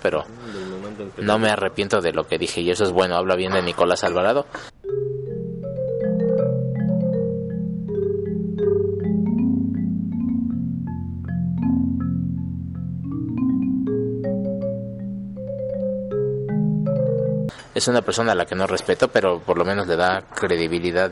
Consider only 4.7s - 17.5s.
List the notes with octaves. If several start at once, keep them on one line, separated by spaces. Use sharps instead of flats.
G4
C3 G#4
F3 G#3 A#4
C3 C#5
C5
A#4
F3 G#3 C5
A#4
C5
C3 C#5
F3 G#3
C#5
C5
G2 A#4
F3 G#3
G2 G#4
G4
G#4
F3 G#3
G#4
G2 G4
F3 G#3
A#3
G2 C4
F3 G#3
F2 A#3
C4
A#3
C3 F3
F2
C3 F3
A#3
F2 C4
C3 F3
F2
C3 F3
C#4
A#2 D#4
A#3
C4
G3
C4
A#2 G#4
G3 C#5
C#5
A#2 C#5
G3
A#2 C5
C#5
C5
G3 C#5
C5
C3 G#4
D#3 G#3
C3 C#5
C5
A#4
C5
D#3 G#3